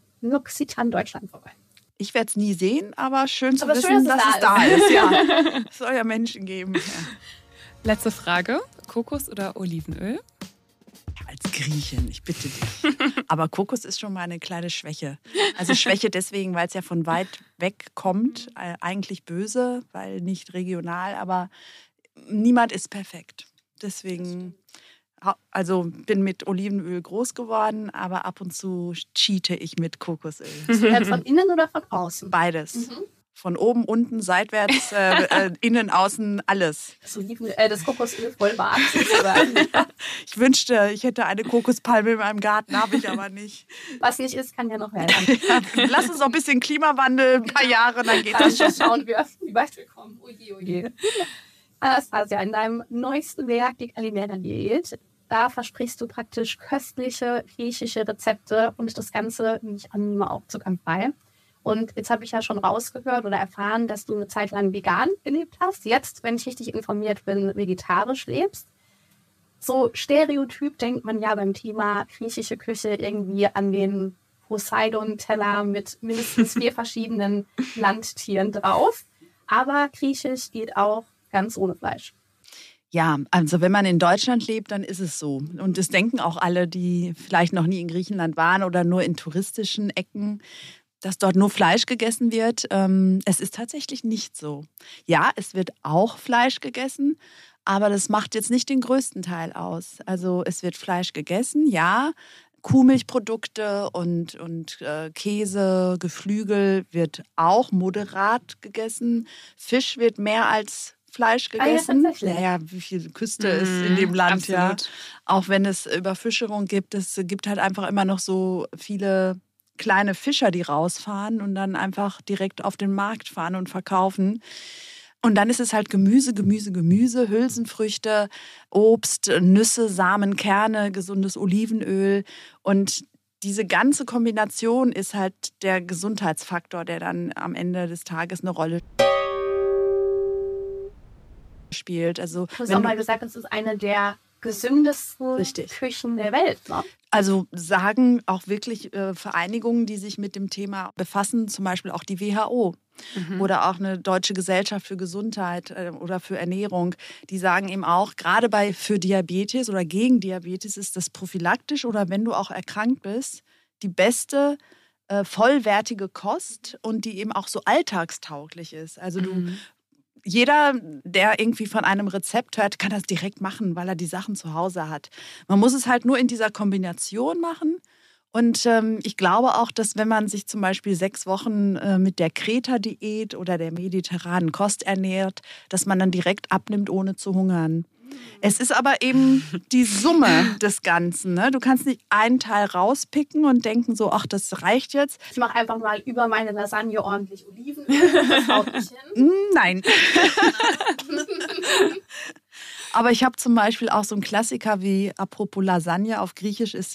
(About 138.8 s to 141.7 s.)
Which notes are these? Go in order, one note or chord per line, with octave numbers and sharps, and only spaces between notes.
G4 C#5 D#5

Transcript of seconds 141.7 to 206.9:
spielt. Also, Du hast auch mal gesagt, es ist eine der gesündesten Richtig. Küchen der Welt. Ne? Also sagen auch wirklich äh, Vereinigungen, die sich mit dem Thema befassen, zum Beispiel auch die WHO oder auch eine deutsche Gesellschaft für Gesundheit äh, oder für Ernährung, die sagen eben auch, gerade bei für Diabetes oder gegen Diabetes ist das prophylaktisch oder wenn du auch erkrankt bist, die beste äh, vollwertige Kost und die eben auch so alltagstauglich ist. Also du jeder, der irgendwie von einem Rezept hört, kann das direkt machen, weil er die Sachen zu Hause hat. Man muss es halt nur in dieser Kombination machen. Und ähm, ich glaube auch, dass wenn man sich zum Beispiel sechs Wochen äh, mit der Kreta-Diät oder der mediterranen Kost ernährt, dass man dann direkt abnimmt, ohne zu hungern. Es ist aber eben die Summe des Ganzen. Ne? Du kannst nicht einen Teil rauspicken und denken so, ach, das reicht jetzt. Ich mache einfach mal über meine Lasagne ordentlich Olivenöl. Das haut nicht hin. Nein. Aber ich habe zum Beispiel auch so einen Klassiker wie apropos Lasagne auf Griechisch ist